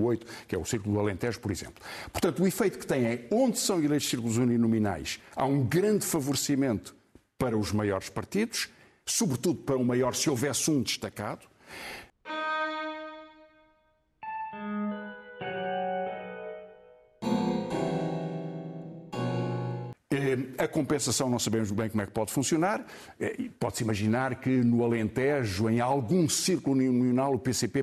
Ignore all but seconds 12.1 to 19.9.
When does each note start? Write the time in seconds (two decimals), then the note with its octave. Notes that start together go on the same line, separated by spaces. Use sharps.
12.26 D#4
14.23 A5
14.53 G#3
14.91 B4
15.41 F#3 G4 F#5 G#5 F#6
16.06 A4 B4 D#5
17.22 C#2 F3 A#3 B3
17.70 C3 D#3 E3 F#3
19.13 A#1 B2 C#4